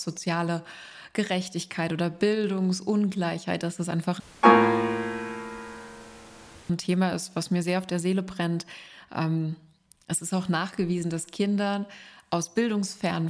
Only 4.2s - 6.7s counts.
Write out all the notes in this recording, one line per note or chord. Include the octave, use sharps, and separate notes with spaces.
A2 A#3 F4 A#4 G#5 C#6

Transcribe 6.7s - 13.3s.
ein Thema ist, was mir sehr auf der Seele brennt. Ähm, es ist auch nachgewiesen, dass Kinder aus bildungsfernen